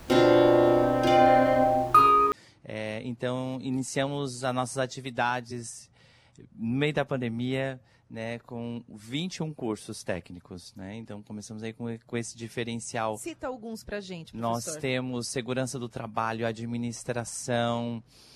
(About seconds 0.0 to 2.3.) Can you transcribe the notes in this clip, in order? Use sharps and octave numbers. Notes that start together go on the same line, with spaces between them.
B2 C4 D4 F4
F4 D5 D#5 G5
C#4 G#4 A#4 B5 D#6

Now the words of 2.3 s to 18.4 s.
É, então, iniciamos as nossas atividades no meio da pandemia, né, com 21 cursos técnicos, né? Então começamos aí com, com esse diferencial. Cita alguns para gente, professor. Nós temos segurança do trabalho, administração,